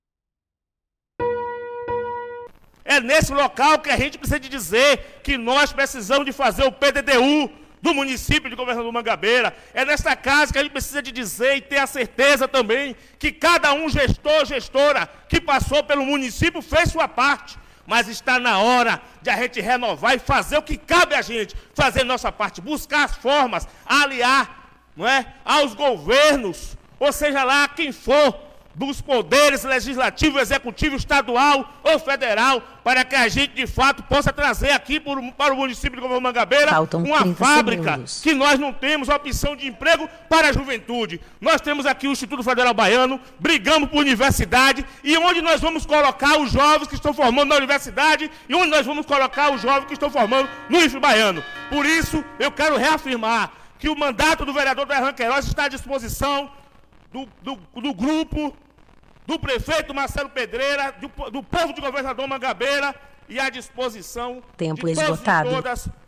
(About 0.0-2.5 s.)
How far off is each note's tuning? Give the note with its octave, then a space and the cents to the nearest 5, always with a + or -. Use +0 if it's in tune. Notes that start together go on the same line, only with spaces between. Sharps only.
B4 -45
B4 -45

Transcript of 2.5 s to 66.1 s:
É nesse local que a gente precisa de dizer que nós precisamos de fazer o PDDU, do município de Governador Mangabeira. É nesta casa que a gente precisa de dizer e ter a certeza também que cada um gestor, gestora que passou pelo município fez sua parte. Mas está na hora de a gente renovar e fazer o que cabe a gente, fazer nossa parte, buscar as formas, aliar não é, aos governos, ou seja lá quem for, dos poderes legislativo, executivo, estadual ou federal, para que a gente, de fato, possa trazer aqui para o município de Governador Mangabeira Faltam uma fábrica segundos. que nós não temos opção de emprego para a juventude. Nós temos aqui o Instituto Federal Baiano, brigamos por universidade, e onde nós vamos colocar os jovens que estão formando na universidade e onde nós vamos colocar os jovens que estão formando no IF Baiano. Por isso, eu quero reafirmar que o mandato do vereador Berran Queiroz está à disposição do, do, do grupo do prefeito Marcelo Pedreira, do, do povo de governador Mangabeira e à disposição Tempo de esgotado. todas